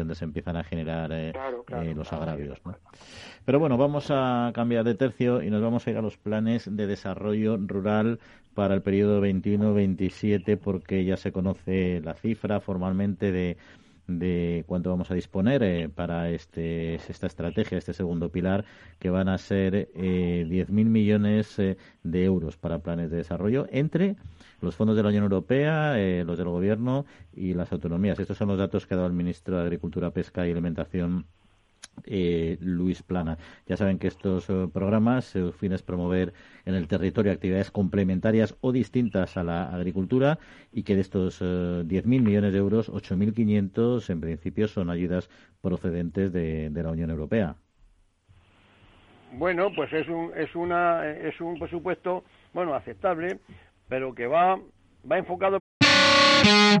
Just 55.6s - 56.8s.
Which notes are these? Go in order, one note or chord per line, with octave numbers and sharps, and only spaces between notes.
D4 C#5
G#3 G#4